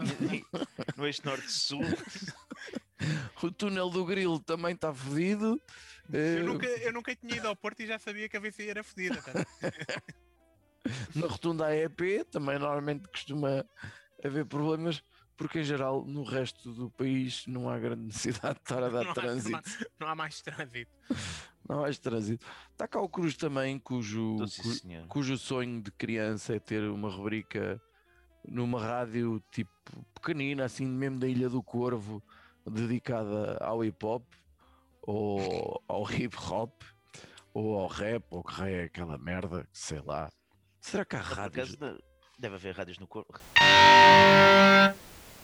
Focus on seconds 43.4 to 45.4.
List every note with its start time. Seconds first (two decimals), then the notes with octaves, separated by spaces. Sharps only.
43.58 G3 A#5